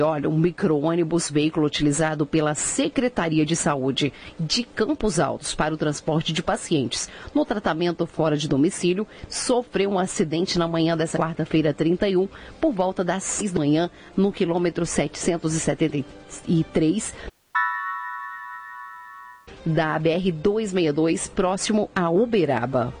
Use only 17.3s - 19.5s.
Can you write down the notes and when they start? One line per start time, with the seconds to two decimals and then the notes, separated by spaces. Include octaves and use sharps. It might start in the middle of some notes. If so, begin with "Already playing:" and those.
17.55 B5 C#6 E6 F#6 A6 A#6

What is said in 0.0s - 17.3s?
Olha, um micro-ônibus, veículo utilizado pela Secretaria de Saúde de Campos Altos para o transporte de pacientes no tratamento fora de domicílio, sofreu um acidente na manhã dessa quarta-feira 31, por volta das 6 da manhã, no quilômetro 773